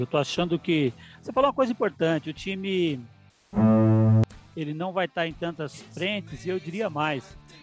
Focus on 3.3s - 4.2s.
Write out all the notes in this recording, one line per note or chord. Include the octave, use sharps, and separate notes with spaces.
A2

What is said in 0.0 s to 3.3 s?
Eu tô achando que. Você falou uma coisa importante, o time